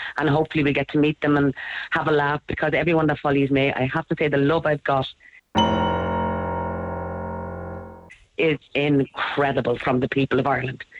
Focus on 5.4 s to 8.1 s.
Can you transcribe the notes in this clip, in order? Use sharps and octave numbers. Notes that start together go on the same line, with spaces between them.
F1 A2 A#5 F#7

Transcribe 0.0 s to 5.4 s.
and hopefully we'll get to meet them and have a laugh. Because everyone that follows me, I have to say, the love I've got